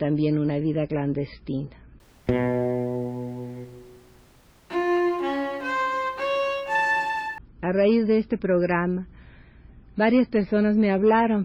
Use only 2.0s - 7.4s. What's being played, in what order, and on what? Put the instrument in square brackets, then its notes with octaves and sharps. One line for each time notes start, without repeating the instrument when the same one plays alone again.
[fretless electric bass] B2
[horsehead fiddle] F4
C#4
C5
C#5
A5